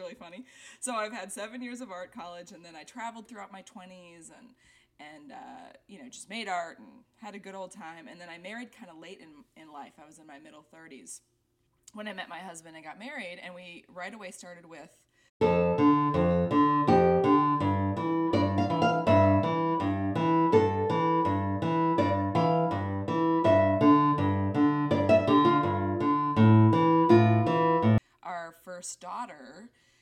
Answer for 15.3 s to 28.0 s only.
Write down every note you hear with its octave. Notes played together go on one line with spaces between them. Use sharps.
F2 A4
D3
F2
D3
F2 G4
D3
G2
E3
G2 D5
F5
E3
F5
G2 E5
E3
G2
E3
G2 A4
E3
G2
E3
G2 D5
E3 F5
G2
E3
G2 E5
D3
G2
D3
G2 D5
E5
D3 G4
F4
G2
D3
A2
E3
A2 F4
E3
A2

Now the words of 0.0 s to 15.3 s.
really funny. So I've had seven years of art college, and then I traveled throughout my twenties, and and uh, you know just made art and had a good old time. And then I married kind of late in in life. I was in my middle thirties when I met my husband and got married, and we right away started with